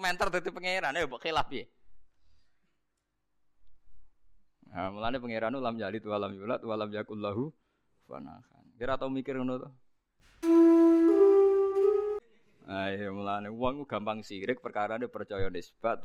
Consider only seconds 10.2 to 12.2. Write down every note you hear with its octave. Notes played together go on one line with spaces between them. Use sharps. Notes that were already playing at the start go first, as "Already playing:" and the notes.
E4
G#4
G4
G4
G#4